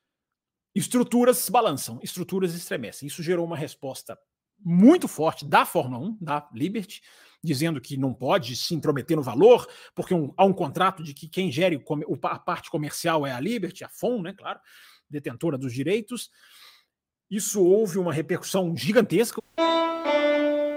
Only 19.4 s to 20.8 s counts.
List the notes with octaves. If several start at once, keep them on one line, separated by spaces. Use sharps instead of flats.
E4
D4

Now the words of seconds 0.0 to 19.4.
estruturas balançam, estruturas estremecem. Isso gerou uma resposta muito forte da Fórmula 1, da Liberty, dizendo que não pode se intrometer no valor, porque um, há um contrato de que quem gere o, a parte comercial é a Liberty, a FON, né, claro, detentora dos direitos. Isso houve uma repercussão gigantesca.